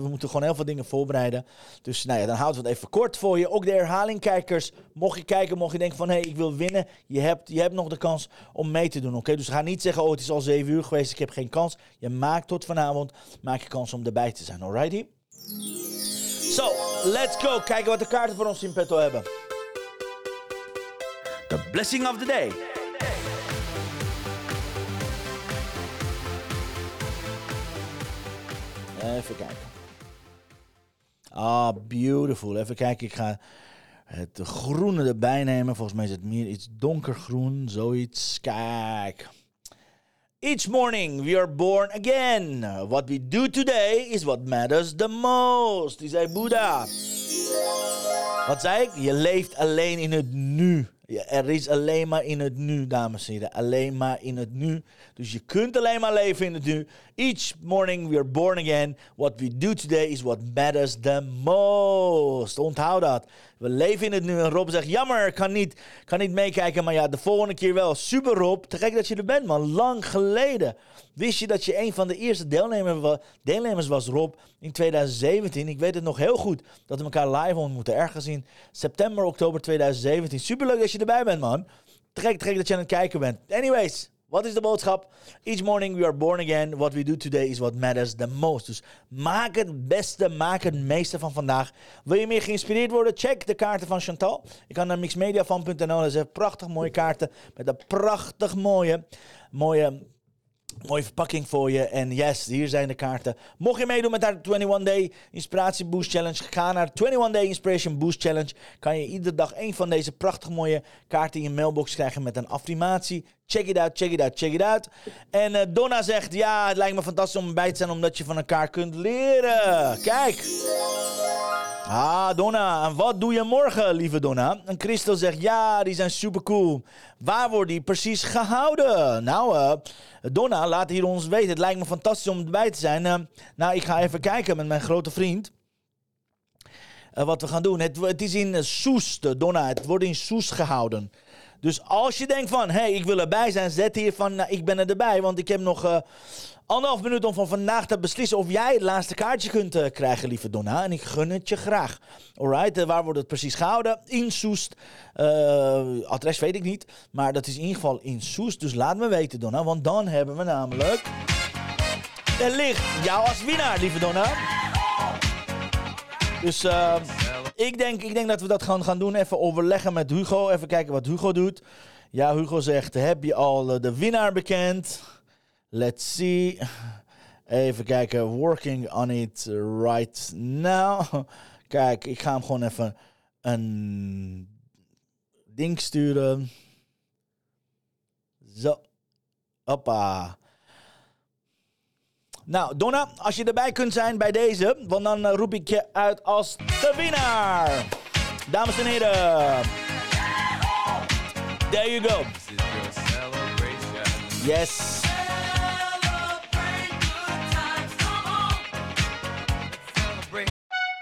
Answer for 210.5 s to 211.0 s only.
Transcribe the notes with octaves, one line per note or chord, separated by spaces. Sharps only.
F#5